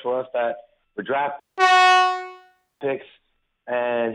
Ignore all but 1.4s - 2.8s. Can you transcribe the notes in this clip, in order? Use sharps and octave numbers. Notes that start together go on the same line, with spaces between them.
F#4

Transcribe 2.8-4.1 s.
picks. And